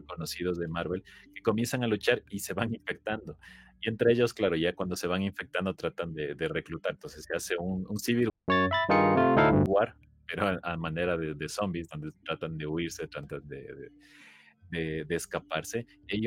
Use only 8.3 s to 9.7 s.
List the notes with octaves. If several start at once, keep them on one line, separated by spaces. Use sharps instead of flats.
F#2 C#5 A6
E5 B5 A6
G2 D#3 D#4 F4 G#4 C#7
C3 A3 F4
D2 A2 D#4 E4 A4 F5
G1 D2 G2